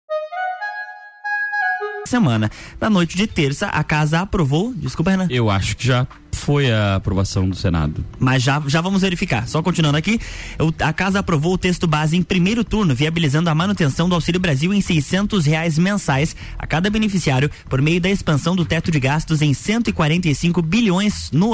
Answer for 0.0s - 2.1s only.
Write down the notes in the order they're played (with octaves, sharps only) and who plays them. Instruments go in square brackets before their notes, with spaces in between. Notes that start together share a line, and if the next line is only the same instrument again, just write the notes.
[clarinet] D#5
F5
F#5
G#5
G#5
G#5
F#5
G#4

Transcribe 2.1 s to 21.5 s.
semana. Na noite de terça, a casa aprovou. Desculpa, Renan. Eu acho que já foi a aprovação do Senado. Mas já, já vamos verificar. Só continuando aqui, o- a casa aprovou o texto base em primeiro turno, viabilizando a manutenção do Auxílio Brasil em 600 reais mensais a cada beneficiário por meio da expansão do teto de gastos em 145 bilhões no